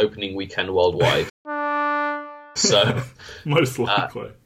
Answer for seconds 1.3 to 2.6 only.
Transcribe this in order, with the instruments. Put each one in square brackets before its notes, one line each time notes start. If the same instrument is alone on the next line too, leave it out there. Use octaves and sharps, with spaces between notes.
[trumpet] D4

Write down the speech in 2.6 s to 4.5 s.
So, Most uh, likely.